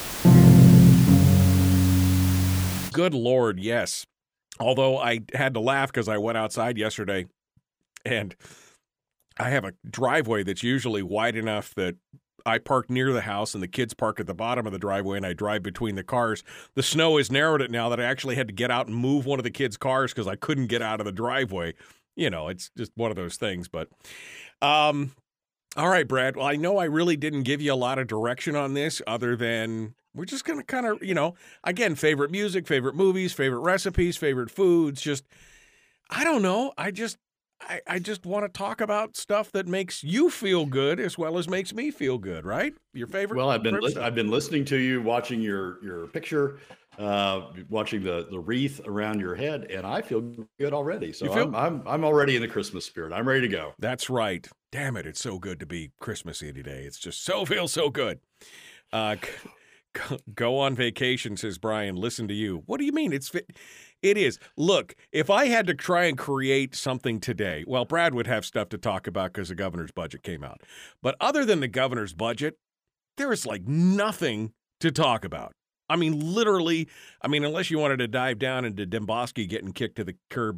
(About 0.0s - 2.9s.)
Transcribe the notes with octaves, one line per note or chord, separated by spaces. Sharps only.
B1 G#2 C3 F3
F#2 C#3